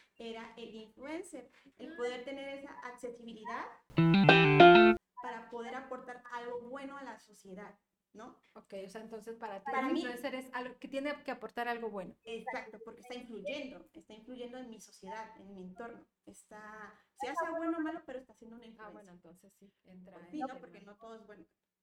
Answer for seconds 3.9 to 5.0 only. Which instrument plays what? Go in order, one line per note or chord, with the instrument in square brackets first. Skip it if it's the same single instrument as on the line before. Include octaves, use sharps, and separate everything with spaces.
[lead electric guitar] E3
G3
D3
[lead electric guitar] E3 [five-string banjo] G4
[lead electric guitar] D3
[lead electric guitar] F3 [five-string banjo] F4
[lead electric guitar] A3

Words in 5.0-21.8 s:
para poder aportar algo bueno a la sociedad, ¿no? Ok, o sea, entonces para ti Para mí- influencer es algo que tiene que aportar algo bueno. Exacto, porque está influyendo, está influyendo en mi sociedad, en mi entorno. Está, sea sea bueno o malo, pero está haciendo una Ah, influencia. bueno, entonces sí, entra en sí, el ¿no? Porque no todo es bueno.